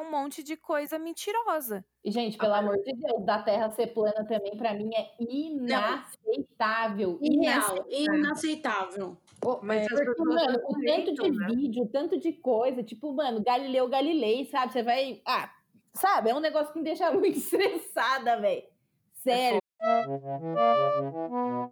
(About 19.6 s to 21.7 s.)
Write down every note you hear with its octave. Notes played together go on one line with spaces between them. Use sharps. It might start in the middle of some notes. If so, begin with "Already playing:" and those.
A#3 E5
C#3
C#3
E3
A#3 D5
C#3
C#3
E3
B3
B2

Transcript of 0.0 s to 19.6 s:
um monte de coisa mentirosa. E, gente, pelo amor de Deus, da Terra ser plana também, pra mim, é inaceitável. Irreal, inaceitável. Ô, Mas é, Porque, mano, o tanto de né? vídeo, o tanto de coisa, tipo, mano, Galileu Galilei, sabe? Você vai. Ah, sabe? É um negócio que me deixa muito estressada, velho. É Sério.